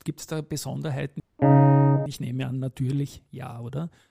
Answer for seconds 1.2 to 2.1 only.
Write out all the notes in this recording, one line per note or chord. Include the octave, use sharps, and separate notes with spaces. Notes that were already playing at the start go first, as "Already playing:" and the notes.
C#3 D#4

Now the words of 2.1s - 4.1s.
Ich nehme an, natürlich ja, oder?